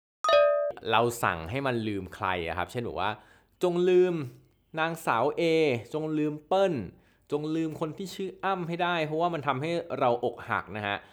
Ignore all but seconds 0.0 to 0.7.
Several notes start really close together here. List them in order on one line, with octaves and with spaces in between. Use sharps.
D#6 E5 D5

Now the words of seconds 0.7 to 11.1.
เราสั่งให้มันลืมใครอะครับ เช่นบอกว่าจงลืม นางสาว A จงลืมเปิ้ลจงลืมคนที่ชื่ออ้ำให้ได้ เพราะว่ามันทำให้เราอกหักนะฮะ